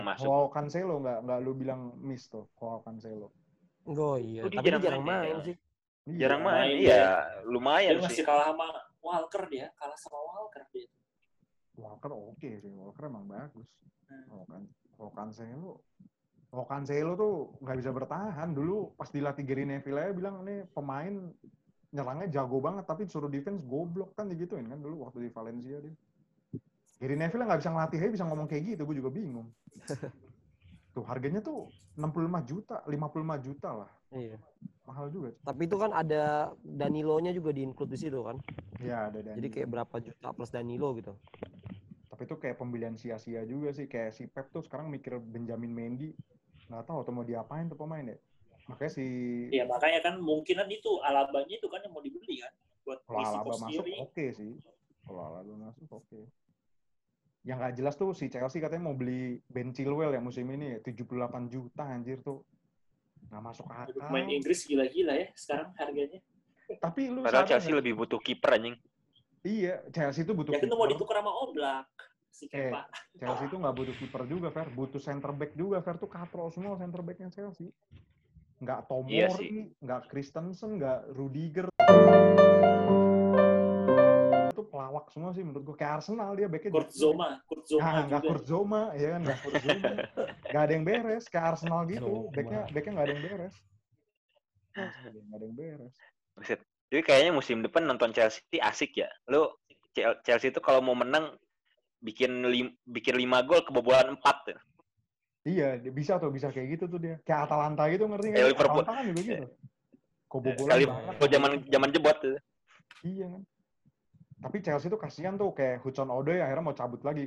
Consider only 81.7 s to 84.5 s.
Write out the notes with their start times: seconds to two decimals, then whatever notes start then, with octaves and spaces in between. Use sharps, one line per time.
81.80 F5
81.88 G2 F3 A3 D5
82.07 F5
82.13 D5
82.38 D5
82.63 F5
82.88 G2 G3
83.33 C5
83.37 D5
83.88 C3 G3 C5
83.97 D5
84.07 C5
84.32 F5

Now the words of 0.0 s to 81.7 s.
Nah, masuk. Joao Cancelo nggak nggak lu bilang miss tuh, Joao Cancelo. Oh iya, Oh, dia tapi dia jarang jarang main main ya. sih. Iya. Jarang main, iya Dia lumayan masih sih. kalah sama Walker dia, kalah sama Walker dia. Walker oke sih, Walker emang bagus. Hmm. Joao Can- Joao Cancelo, Joao Cancelo tuh nggak bisa bertahan. Dulu pas dilatih Gary Neville aja bilang nih pemain nyerangnya jago banget, tapi disuruh defense goblok kan digituin kan dulu waktu di Valencia dia. Gary Neville nggak bisa ngelatih aja bisa ngomong kayak gitu, gue juga bingung. Tuh harganya tuh 65 juta, 55 juta lah. Iya. Mahal juga. Tapi itu kan ada Danilo-nya juga di-include di situ kan. Ya ada dan Jadi kayak berapa juta plus Danilo gitu. Tapi itu kayak pembelian sia-sia juga sih. Kayak si Pep tuh sekarang mikir Benjamin Mendy. Nggak tahu atau mau diapain tuh pemain ya. Makanya si Ya makanya kan mungkinan itu Alabanya itu kan yang mau dibeli kan? Buat kalau Alaba masuk oke sih. Kalau Alaba masuk oke. Yang nggak jelas tuh si Chelsea katanya mau beli Ben Chilwell ya musim ini ya. 78 juta anjir tuh. Nggak masuk akal. Pemain Inggris gila-gila ya sekarang harganya. tapi lu Padahal Chelsea nggak? lebih butuh kiper anjing. Iya Chelsea itu butuh Ya kan itu mau ditukar sama Oblak si Eh, Kepa. Chelsea itu nggak butuh kiper juga, Fer. Butuh center back juga, Fer. Tuh katrol semua center backnya Chelsea. Nggak Tomori, Iya sih. nggak Christensen, nggak Rudiger